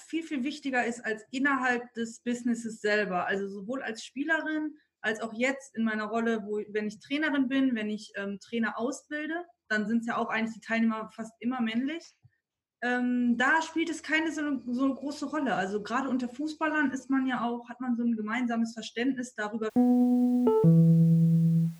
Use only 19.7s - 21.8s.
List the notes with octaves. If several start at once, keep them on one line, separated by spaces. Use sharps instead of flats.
B3
A4
E3